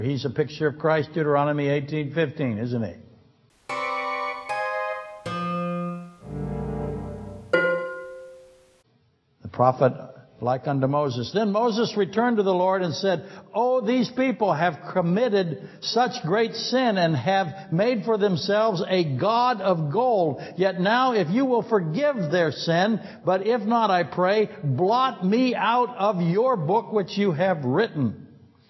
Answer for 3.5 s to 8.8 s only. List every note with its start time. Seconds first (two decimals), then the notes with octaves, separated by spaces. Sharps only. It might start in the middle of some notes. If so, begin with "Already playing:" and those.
3.69 C4 B4 D5 C#6
4.49 C5 D#5 G#5
5.26 F3
6.19 B1 G2 D3 G3 G#3 A#3
7.53 F#4 C5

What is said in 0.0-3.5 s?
He's a picture of Christ, Deuteronomy 18:15, isn't he?